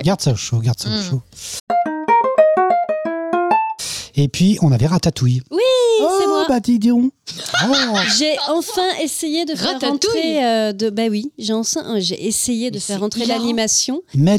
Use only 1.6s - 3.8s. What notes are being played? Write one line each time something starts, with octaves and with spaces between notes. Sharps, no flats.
F5
D#4
A#4
C5
D#5
F#4
F5
D#5
E4
F4
A5